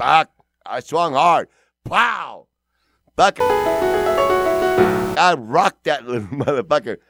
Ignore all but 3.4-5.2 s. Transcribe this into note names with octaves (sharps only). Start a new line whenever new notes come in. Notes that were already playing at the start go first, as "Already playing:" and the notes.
Already playing: F#2 A4 B4
G#4
E4
F#4
G#4
E5
C#5
F#4
E4
F#4
B1 A2 F#3 F#4